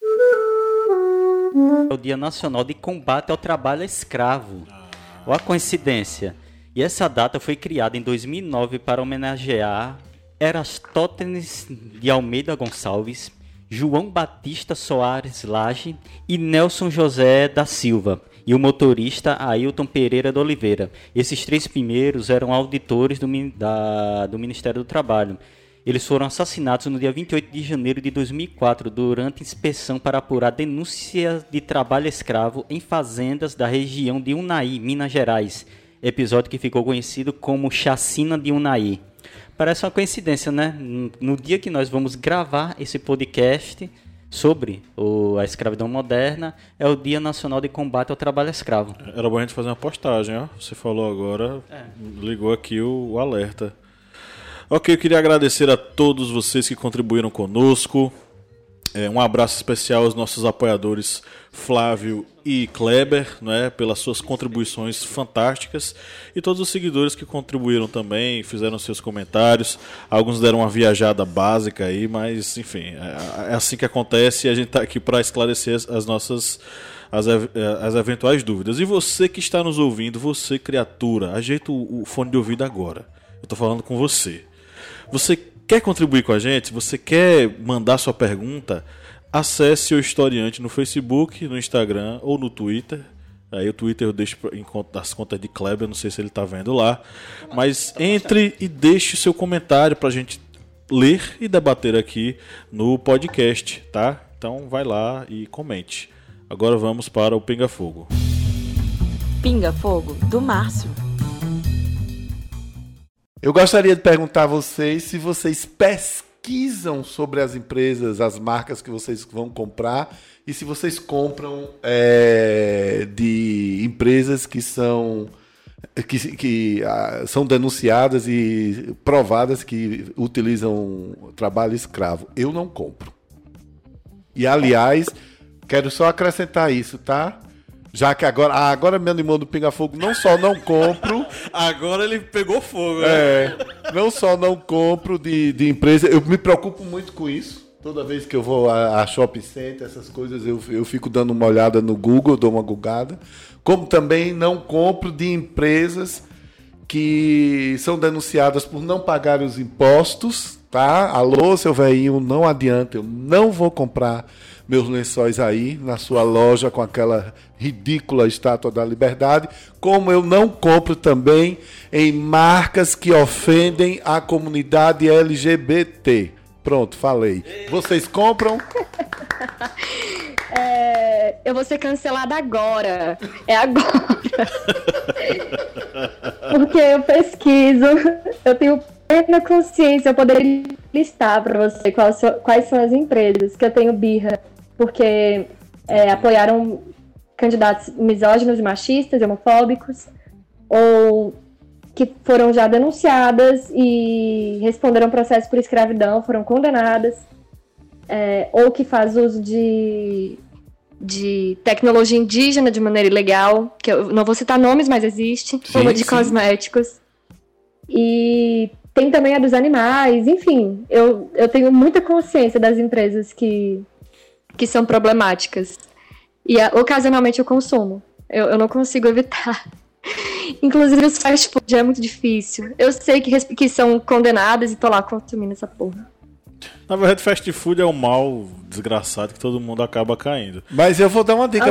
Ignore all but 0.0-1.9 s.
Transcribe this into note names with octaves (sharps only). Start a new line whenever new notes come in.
A4
B4
A4
G4
F#4
C#4
D4